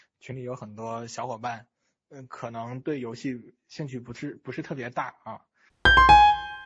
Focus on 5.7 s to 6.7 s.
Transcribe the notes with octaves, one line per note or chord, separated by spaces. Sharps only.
G6
C6
G#5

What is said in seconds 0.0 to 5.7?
群里有很多小伙伴。嗯，可能对游戏兴趣不是不是特别大啊。